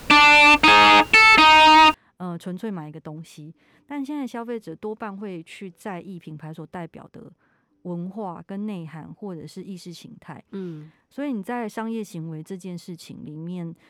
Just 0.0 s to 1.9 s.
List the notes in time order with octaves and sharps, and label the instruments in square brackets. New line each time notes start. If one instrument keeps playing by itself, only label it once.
[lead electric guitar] D4
D#4 G#4
A4
D#4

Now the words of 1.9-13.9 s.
呃，纯粹买一个东西，但现在消费者多半会去在意品牌所代表的文化跟内涵，或者是意识形态。嗯所以你在商业行为这件事情里面，